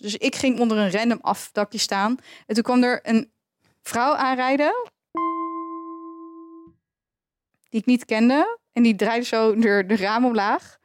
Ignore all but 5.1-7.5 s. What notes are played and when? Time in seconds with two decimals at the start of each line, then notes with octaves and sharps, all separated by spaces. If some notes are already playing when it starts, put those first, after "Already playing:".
5.15 E4 C6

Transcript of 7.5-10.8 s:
Die ik niet kende. En die draaide zo de, de raam omlaag.